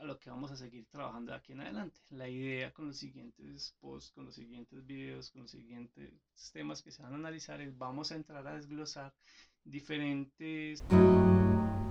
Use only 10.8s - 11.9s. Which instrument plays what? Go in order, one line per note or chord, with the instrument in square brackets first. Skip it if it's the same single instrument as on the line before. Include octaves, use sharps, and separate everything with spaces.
[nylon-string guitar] G2 F#3 A3 E4 D#5